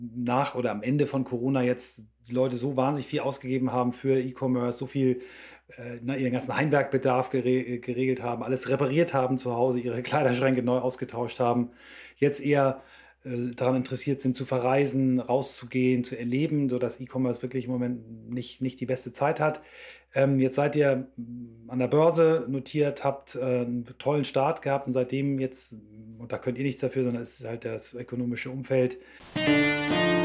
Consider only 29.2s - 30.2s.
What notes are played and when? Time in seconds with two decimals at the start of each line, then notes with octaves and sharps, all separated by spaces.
29.37 D#4
29.46 D3 D4
29.91 F3 D#4